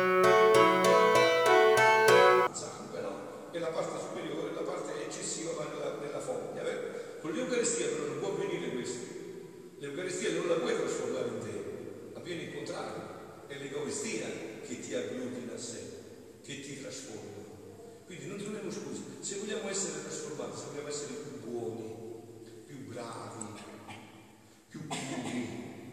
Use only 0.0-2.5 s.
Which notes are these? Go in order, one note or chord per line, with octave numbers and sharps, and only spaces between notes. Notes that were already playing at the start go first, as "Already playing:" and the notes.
Already playing: F#3
A3 F#4
F#3 E4
A3 B4
E4 B4
A3 F#4
A3 A4
F#3 B4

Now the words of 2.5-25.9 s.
in sangue, no? E la parte superiore, la parte eccessiva va nella, nella foglia. Vero? Con l'Eucaristia però non può avvenire questo. L'Eucaristia non la puoi trasformare in te, avviene il contrario. È l'Eucaristia che ti agglutina a sé, che ti trasforma. Quindi non troviamo scuse. Se vogliamo essere trasformati, se vogliamo essere più buoni, più bravi, più puri,